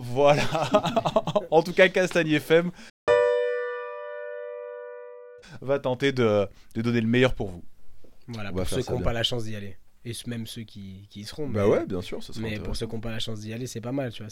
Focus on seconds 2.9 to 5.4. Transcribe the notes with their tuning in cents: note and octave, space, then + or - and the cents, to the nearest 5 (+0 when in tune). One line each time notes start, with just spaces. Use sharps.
B4 -20 D5 +5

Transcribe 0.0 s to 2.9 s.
voilà. en tout cas, Castagne FM